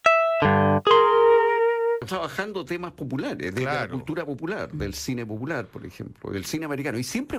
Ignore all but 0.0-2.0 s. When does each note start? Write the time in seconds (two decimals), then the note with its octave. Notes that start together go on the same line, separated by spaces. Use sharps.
0.06 E5
0.42 G2 D3
0.87 G#4 A#4 C6